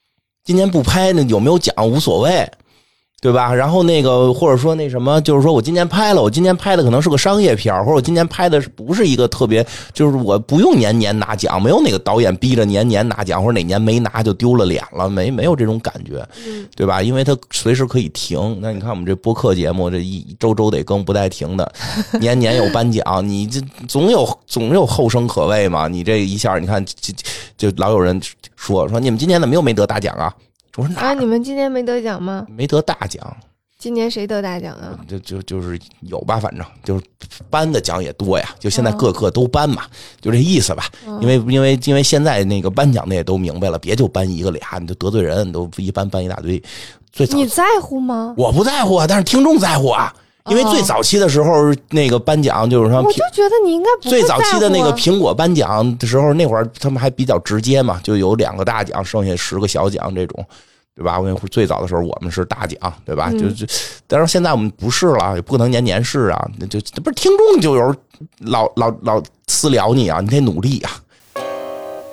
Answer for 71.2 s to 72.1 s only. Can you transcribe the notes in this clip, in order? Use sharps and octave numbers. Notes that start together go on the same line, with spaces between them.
C3 F3 C4 D#4 C#5